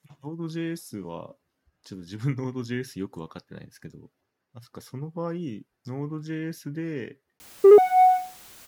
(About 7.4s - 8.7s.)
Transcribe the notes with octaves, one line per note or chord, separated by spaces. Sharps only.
G4
G#4
F#5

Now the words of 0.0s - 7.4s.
Node.js は、ちょっと自分 Node.js よくわかってないんですけど、あ、そっか、その場合、Node.js で